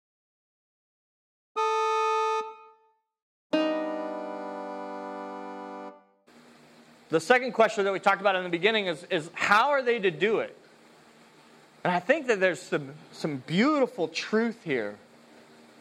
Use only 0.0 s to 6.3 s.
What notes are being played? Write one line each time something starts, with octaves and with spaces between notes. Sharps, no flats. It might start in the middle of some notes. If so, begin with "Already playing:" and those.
A4 D#6
G3 B3 D4 D#4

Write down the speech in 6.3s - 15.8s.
The second question that we talked about in the beginning is, is how are they to do it? And I think that there's some, some beautiful truth here